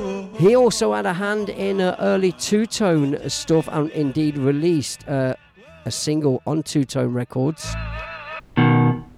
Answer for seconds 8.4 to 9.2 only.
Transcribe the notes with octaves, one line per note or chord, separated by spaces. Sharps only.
B2 D#3